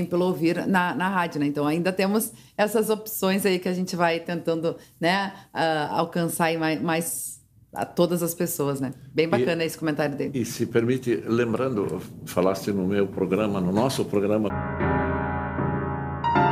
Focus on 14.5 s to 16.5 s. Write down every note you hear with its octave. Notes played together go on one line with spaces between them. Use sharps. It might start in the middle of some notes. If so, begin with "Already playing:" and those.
Already playing: F1 E2 C#3 G3
F1 E2 C#3 G3
F1 E2 C#3 G3
A#5
C#3 G3 F5 A5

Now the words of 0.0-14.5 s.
Pelo Ouvir na, na rádio, né? Então ainda temos essas opções aí que a gente vai tentando, né? Uh, alcançar mais, mais a todas as pessoas, né? Bem bacana e, esse comentário dele. E se permite, lembrando, falaste no meu programa, no nosso programa